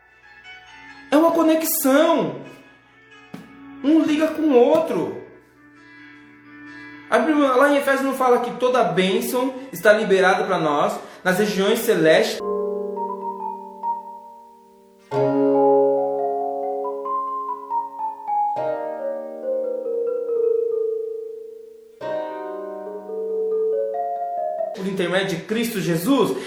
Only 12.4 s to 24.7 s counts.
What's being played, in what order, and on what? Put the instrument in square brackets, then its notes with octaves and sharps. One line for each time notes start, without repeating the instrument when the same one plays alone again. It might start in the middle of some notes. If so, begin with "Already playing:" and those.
Already playing: [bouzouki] G3 A#3 G#4 [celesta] C6
[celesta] A#5
B5
A#5
A5
A#5
[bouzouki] C#3 F3 G#3 C#4 [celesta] A5
[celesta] G#5
F#5
F5
F#5
F#5
B5
C6
C6
B5
A#5
A5
G#5
[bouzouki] A#3 D#4 G4 [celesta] D5
[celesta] C#5
C5
B4
A#4
B4
A#4
A4
A#4
A4
[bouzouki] G3 C4 D#4 F#4
[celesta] G#4
A4
A4
A4
C#5
F5
F5
D#5
E5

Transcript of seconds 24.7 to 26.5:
por intermédio de Cristo Jesus?